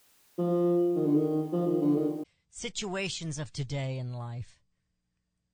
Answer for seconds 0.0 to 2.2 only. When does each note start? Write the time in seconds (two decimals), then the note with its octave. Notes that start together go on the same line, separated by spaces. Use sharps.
0.38 F3
0.95 D#3
1.05 D3
1.15 D#3
1.52 F3
1.66 D#3
1.81 D3
1.96 D#3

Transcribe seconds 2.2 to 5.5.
situations of today in life.